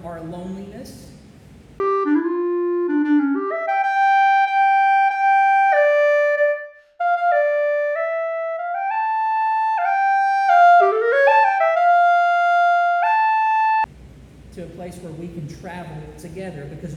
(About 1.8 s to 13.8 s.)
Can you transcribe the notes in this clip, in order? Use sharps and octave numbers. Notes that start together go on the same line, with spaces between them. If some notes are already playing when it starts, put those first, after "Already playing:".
Already playing: G4
D4
E4
F4
D4
D4
C#4
G4
E5
G5
G5
G5
G5
D5
D5
F5
F5
D5
E5
F5
G5
A5
F5
G5
F5
G4
A4
A#4
C#5
A5
G5
E5
F5
A5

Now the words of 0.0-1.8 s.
our loneliness